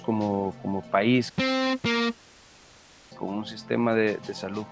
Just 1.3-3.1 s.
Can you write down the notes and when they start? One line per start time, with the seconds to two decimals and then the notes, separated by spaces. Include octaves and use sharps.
1.39 C4
1.86 A#3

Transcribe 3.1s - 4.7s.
con un sistema de, de salud